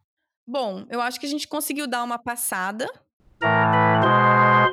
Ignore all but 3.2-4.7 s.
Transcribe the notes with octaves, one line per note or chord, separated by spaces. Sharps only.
A2 E3 A3 A#4 A#5
B4 B5
B2 G#3 C5 C6